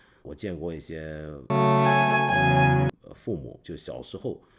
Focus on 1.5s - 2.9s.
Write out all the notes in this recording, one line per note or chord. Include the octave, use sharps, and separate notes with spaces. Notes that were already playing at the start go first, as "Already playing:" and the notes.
Already playing: C#3 F#3 A3
G#5
E2 C#3 F#3 G#5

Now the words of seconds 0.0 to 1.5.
我见过一些